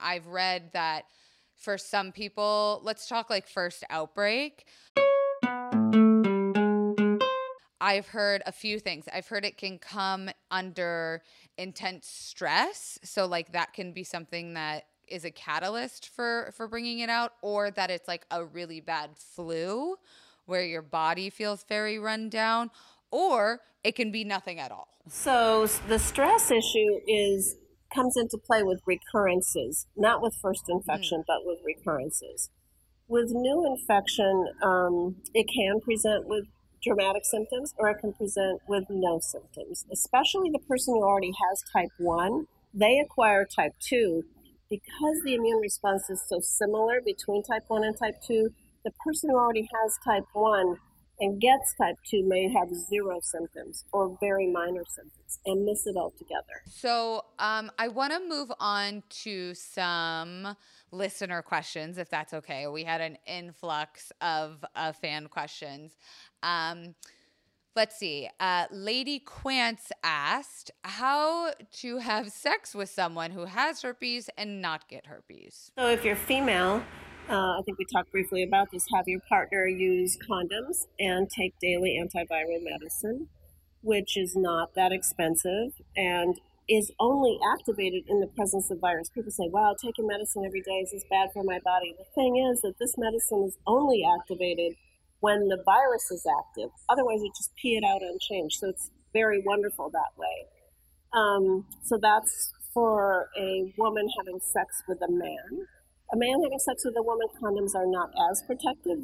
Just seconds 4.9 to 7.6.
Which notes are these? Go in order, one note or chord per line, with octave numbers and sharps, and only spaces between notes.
C#5
B3
A2
A3
G3
G#3
G#3
C5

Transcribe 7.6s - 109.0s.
I've heard a few things. I've heard it can come under intense stress. So like that can be something that is a catalyst for for bringing it out or that it's like a really bad flu where your body feels very run down or it can be nothing at all. So the stress issue is comes into play with recurrences, not with first infection, mm. but with recurrences. With new infection, um, it can present with dramatic symptoms or it can present with no symptoms, especially the person who already has type 1. They acquire type 2 because the immune response is so similar between type 1 and type 2. The person who already has type 1 and gets type 2 may have zero symptoms or very minor symptoms and miss it altogether. So, um, I want to move on to some listener questions, if that's okay. We had an influx of uh, fan questions. Um, let's see. Uh, Lady Quance asked how to have sex with someone who has herpes and not get herpes. So, if you're female, uh, I think we talked briefly about this. Have your partner use condoms and take daily antiviral medicine, which is not that expensive and is only activated in the presence of virus. People say, wow, taking medicine every day is bad for my body. The thing is that this medicine is only activated when the virus is active. Otherwise, you just pee it out unchanged. So it's very wonderful that way. Um, so that's for a woman having sex with a man. A man having sex with a woman, condoms are not as protective.